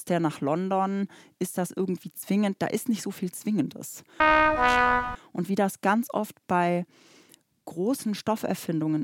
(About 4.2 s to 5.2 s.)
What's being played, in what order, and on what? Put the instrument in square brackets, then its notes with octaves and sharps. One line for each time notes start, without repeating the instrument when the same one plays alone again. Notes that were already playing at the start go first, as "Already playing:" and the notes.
Already playing: [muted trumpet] D#4
B3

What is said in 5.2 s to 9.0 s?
Und wie das ganz oft bei großen Stofferfindungen